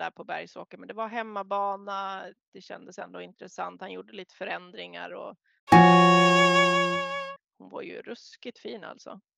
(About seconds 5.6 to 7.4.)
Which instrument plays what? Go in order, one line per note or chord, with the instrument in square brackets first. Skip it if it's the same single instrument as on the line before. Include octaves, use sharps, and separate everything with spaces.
[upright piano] F3 [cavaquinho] F#4 [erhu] C#5 [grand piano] G#5